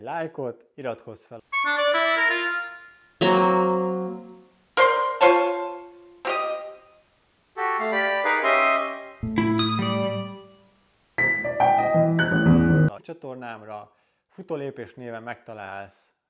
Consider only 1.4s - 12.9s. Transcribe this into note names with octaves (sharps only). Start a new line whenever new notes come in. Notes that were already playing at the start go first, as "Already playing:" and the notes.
C#6
D4
D5
E4
A#4
F4
F#3 A#3 C4
A#4 C5 D5 C6
F4 C5 C#5 A5
C4 G4 D#5
F#4 G4 A4
A3 F5
G4 D5 B5
D#4 G#4 A#4 B4 F5
C#4 G4 D#5 E5 C6
A2
E4
D#6
G3 D5
B6
D5
G5
D#5
E3
F#6
A1
E2
G#1